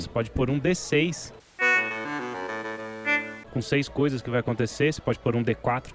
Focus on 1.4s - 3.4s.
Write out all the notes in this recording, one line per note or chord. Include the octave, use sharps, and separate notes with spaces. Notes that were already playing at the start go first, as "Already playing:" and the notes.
B3 F#4
A2
A2
D3
B2
F#2
A2
A2
A2
D4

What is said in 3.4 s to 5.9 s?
com seis coisas que vai acontecer. Você pode pôr um D4